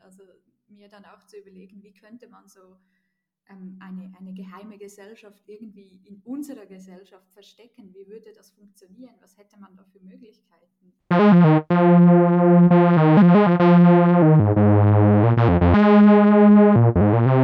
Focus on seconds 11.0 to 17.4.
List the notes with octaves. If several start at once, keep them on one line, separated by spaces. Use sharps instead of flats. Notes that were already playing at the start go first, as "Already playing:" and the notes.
F3
G#3
F3
D#3
F3
F3
D#3
G#3
F3
G#3
F3
F3
D#3
G#2
G#2
A#2
A#2
F2
F2
G#3
A#2
F2
G#2
A#2
C3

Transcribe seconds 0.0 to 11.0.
Also mir dann auch zu überlegen, wie könnte man so eine, eine geheime Gesellschaft irgendwie in unserer Gesellschaft verstecken? Wie würde das funktionieren? Was hätte man da für Möglichkeiten?